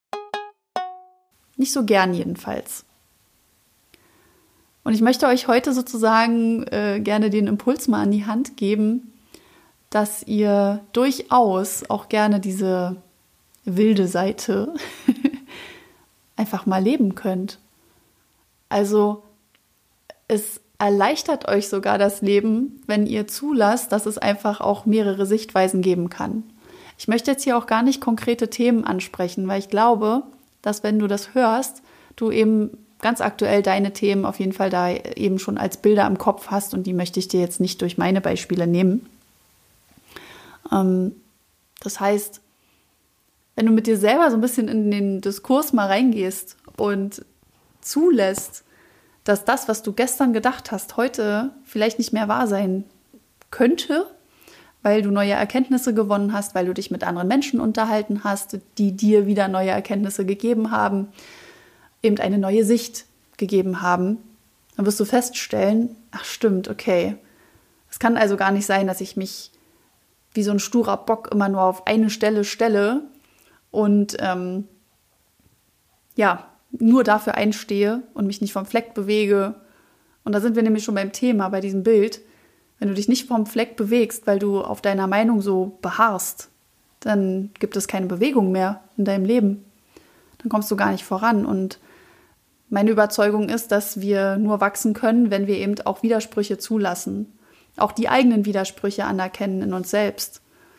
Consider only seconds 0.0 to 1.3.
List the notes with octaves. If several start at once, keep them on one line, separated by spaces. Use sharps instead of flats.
G#4
G#4
F#4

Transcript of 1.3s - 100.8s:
Nicht so gern jedenfalls. Und ich möchte euch heute sozusagen äh, gerne den Impuls mal an die Hand geben, dass ihr durchaus auch gerne diese wilde Seite einfach mal leben könnt. Also es erleichtert euch sogar das Leben, wenn ihr zulasst, dass es einfach auch mehrere Sichtweisen geben kann. Ich möchte jetzt hier auch gar nicht konkrete Themen ansprechen, weil ich glaube, dass wenn du das hörst, du eben ganz aktuell deine Themen auf jeden Fall da eben schon als Bilder im Kopf hast und die möchte ich dir jetzt nicht durch meine Beispiele nehmen. Ähm, das heißt, wenn du mit dir selber so ein bisschen in den Diskurs mal reingehst und zulässt, dass das, was du gestern gedacht hast, heute vielleicht nicht mehr wahr sein könnte, weil du neue Erkenntnisse gewonnen hast, weil du dich mit anderen Menschen unterhalten hast, die dir wieder neue Erkenntnisse gegeben haben, eben eine neue Sicht gegeben haben, dann wirst du feststellen, ach stimmt, okay. Es kann also gar nicht sein, dass ich mich wie so ein sturer Bock immer nur auf eine Stelle stelle und ähm, ja, nur dafür einstehe und mich nicht vom Fleck bewege. Und da sind wir nämlich schon beim Thema, bei diesem Bild. Wenn du dich nicht vom Fleck bewegst, weil du auf deiner Meinung so beharrst, dann gibt es keine Bewegung mehr in deinem Leben. Dann kommst du gar nicht voran. Und meine Überzeugung ist, dass wir nur wachsen können, wenn wir eben auch Widersprüche zulassen. Auch die eigenen Widersprüche anerkennen in uns selbst.